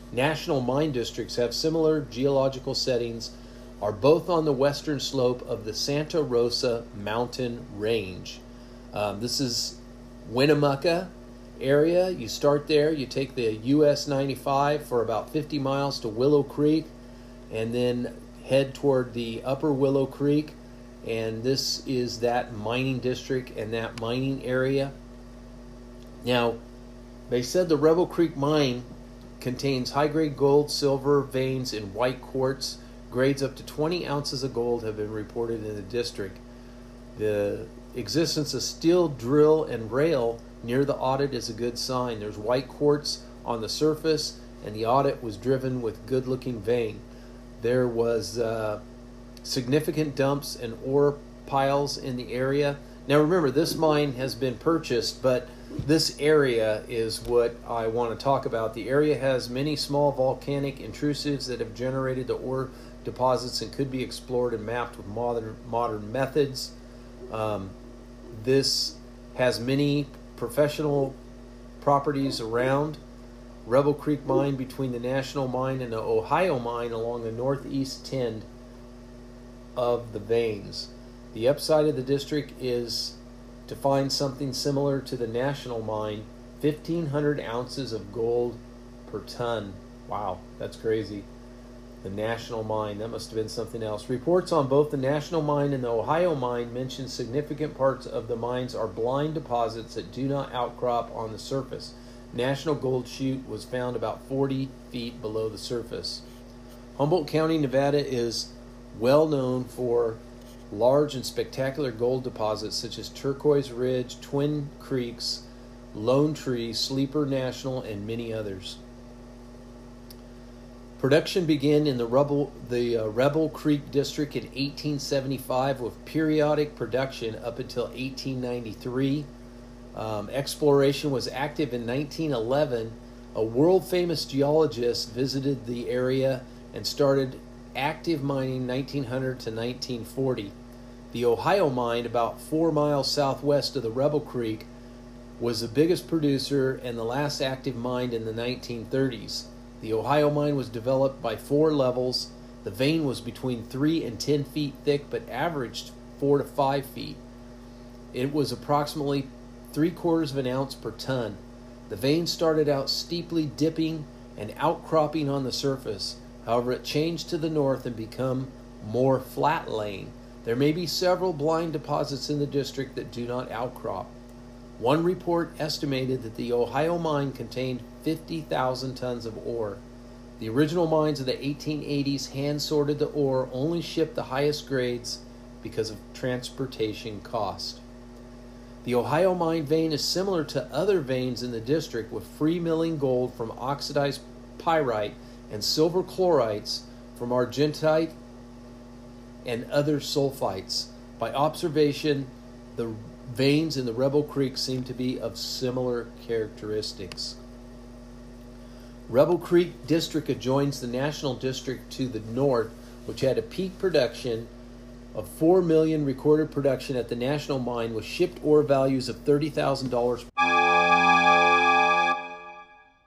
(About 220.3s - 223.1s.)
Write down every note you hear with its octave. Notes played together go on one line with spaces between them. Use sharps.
F2 G#5 D6